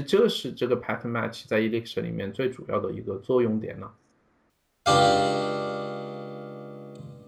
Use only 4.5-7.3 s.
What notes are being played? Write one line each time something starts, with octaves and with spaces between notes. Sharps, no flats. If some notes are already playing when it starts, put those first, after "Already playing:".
C#2 D4 G4 F5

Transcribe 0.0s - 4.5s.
这是这个 pattern match 在 Elixir 里面最主要的一个作用点呢？